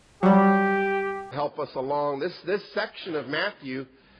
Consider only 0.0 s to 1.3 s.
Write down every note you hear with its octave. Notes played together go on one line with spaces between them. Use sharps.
F#3 G3 G4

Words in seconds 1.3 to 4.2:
help us along, this, this section of Matthew